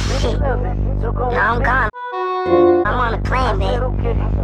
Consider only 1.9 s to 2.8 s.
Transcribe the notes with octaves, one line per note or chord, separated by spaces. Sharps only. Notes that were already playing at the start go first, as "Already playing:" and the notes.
B4
F#4
D4 F4 C5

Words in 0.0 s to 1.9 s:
shit. No, I'm gone.